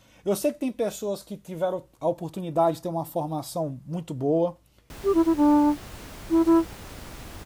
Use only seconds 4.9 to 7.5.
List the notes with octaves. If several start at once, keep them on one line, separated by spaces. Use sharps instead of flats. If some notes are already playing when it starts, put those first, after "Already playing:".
G4
E4
E4
D4
E4
E4